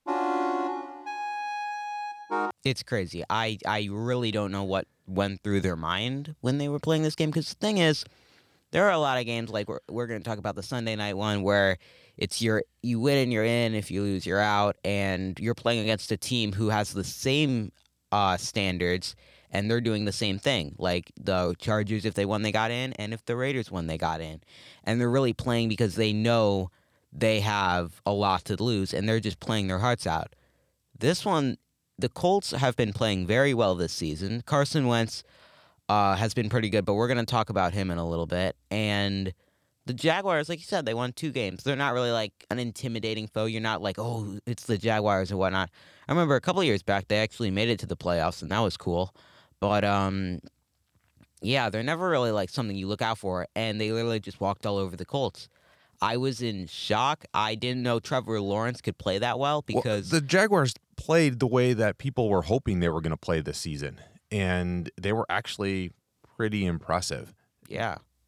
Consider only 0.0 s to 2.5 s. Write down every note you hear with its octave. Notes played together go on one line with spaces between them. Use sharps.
C#4 D4 F4 F#4
G#5
G#3 D#4 F#4 A#4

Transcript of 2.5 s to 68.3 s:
It's crazy. I I really don't know what went through their mind when they were playing this game. Because the thing is, there are a lot of games like we're we're going to talk about the Sunday night one where it's your you win and you're in. If you lose, you're out, and you're playing against a team who has the same uh, standards and they're doing the same thing. Like the Chargers, if they won, they got in, and if the Raiders won, they got in, and they're really playing because they know they have a lot to lose, and they're just playing their hearts out. This one, the Colts have been playing very well this season. Carson Wentz uh, has been pretty good, but we're going to talk about him in a little bit. And the Jaguars, like you said, they won two games. They're not really like an intimidating foe. You're not like, oh, it's the Jaguars or whatnot. I remember a couple years back, they actually made it to the playoffs, and that was cool. But um, yeah, they're never really like something you look out for, and they literally just walked all over the Colts. I was in shock. I didn't know Trevor Lawrence could play that well Well, because the Jaguars played the way that people were hoping they were going to play this season, and they were actually pretty impressive yeah,